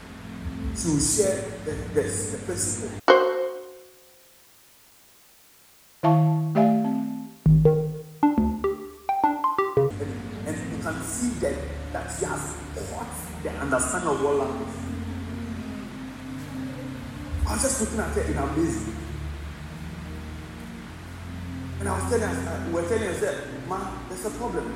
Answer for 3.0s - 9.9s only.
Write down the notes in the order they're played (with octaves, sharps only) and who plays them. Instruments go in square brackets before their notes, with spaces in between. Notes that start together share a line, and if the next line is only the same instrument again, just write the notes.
[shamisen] F#4 C5
[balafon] D#3 E4 E5 F5 A5 C#6
A3 G4 D5 E5 F5 G#5
C4
[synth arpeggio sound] G#1
D#3
D4
D2
G4
G5
D4
C6
G4
C#3